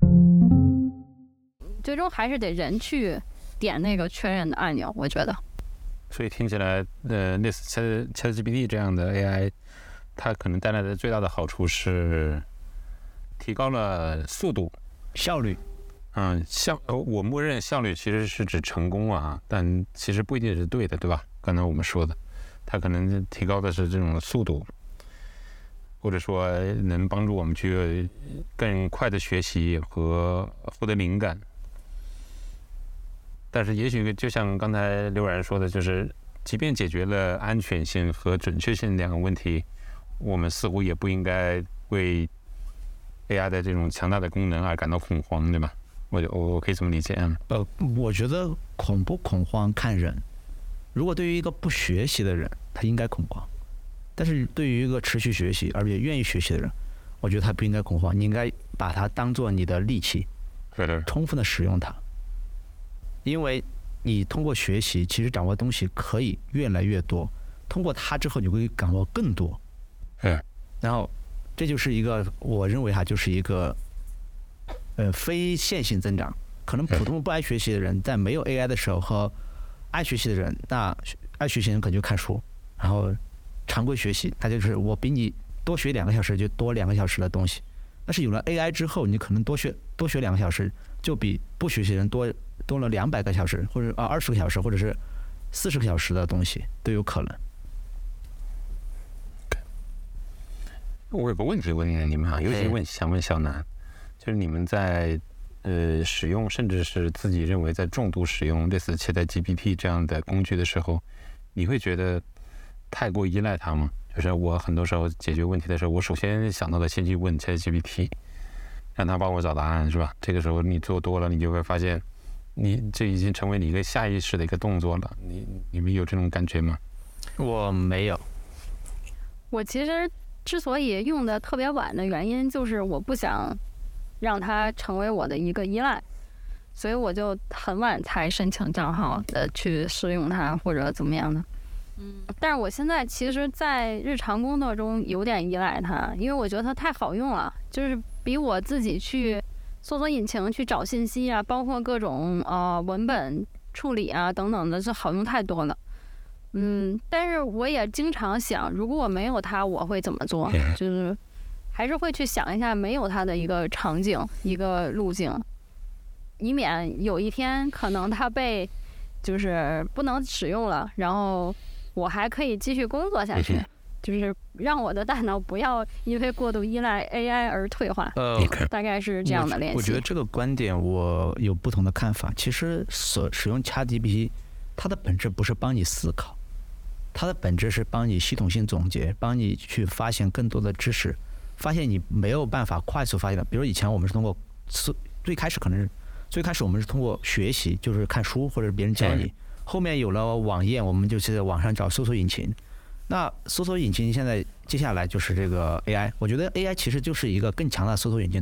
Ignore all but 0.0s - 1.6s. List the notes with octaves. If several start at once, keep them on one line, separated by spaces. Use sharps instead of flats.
F2 C#3 F3
A#3
F#2 C#3 C4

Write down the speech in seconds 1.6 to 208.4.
最终还是得人去点那个确认的按钮。我觉得。所以听起来，呃，类似 Chat ChatGPT 这样的 AI，它可能带来的最大的好处是提高了速度、效率。嗯，效呃，我默认效率其实是指成功啊，但其实不一定是对的，对吧？刚才我们说的，它可能提高的是这种速度，或者说能帮助我们去更快的学习和获得灵感。但是，也许就像刚才刘然说的，就是即便解决了安全性和准确性两个问题，我们似乎也不应该为 AI 的这种强大的功能而感到恐慌，对吧？我我我可以这么理解啊？呃，我觉得恐不恐慌看人。如果对于一个不学习的人，他应该恐慌；但是对于一个持续学习而且愿意学习的人，我觉得他不应该恐慌。你应该把它当做你的利器，充分的使用它。因为你通过学习，其实掌握东西可以越来越多。通过它之后，你会掌握更多。嗯。然后，这就是一个我认为哈，就是一个呃非线性增长。可能普通不爱学习的人，在没有 AI 的时候和 爱学习的人，那爱学习人可能就看书，然后常规学习，他就是我比你多学两个小时就多两个小时的东西。但是有了 AI 之后，你可能多学多学两个小时，就比不学习人多。多了两百个小时，或者啊二十个小时，或者是四十个小时的东西都有可能。我有个问题问你们啊，尤其问想问小南，就是你们在 呃使用，甚至是自己认为在重度使用类似 ChatGPT 这样的工具的时候，你会觉得太过依赖它吗？就是我很多时候解决问题的时候，我首先想到的先去问 ChatGPT，让他帮我找答案，是吧？这个时候你做多了，你就会发现。你这已经成为你一个下意识的一个动作了，你你们有这种感觉吗？我没有。我其实之所以用的特别晚的原因，就是我不想让它成为我的一个依赖，所以我就很晚才申请账号的去试用它或者怎么样的。嗯，但是我现在其实，在日常工作中有点依赖它，因为我觉得它太好用了，就是比我自己去。搜索引擎去找信息啊，包括各种呃文本处理啊等等的，是好用太多了。嗯，但是我也经常想，如果我没有它，我会怎么做？就是还是会去想一下没有它的一个场景、一个路径，以免有一天可能它被就是不能使用了，然后我还可以继续工作下去。就是让我的大脑不要因为过度依赖 AI 而退化，呃，大概是这样的联系。我觉得这个观点我有不同的看法。其实所使用 ChatGPT，它的本质不是帮你思考，它的本质是帮你系统性总结，帮你去发现更多的知识，发现你没有办法快速发现的。比如以前我们是通过最最开始可能是最开始我们是通过学习，就是看书或者是别人教你，后面有了网页，我们就去在网上找搜索引擎。那搜索引擎现在接下来就是这个 AI，我觉得 AI 其实就是一个更强大的搜索引擎。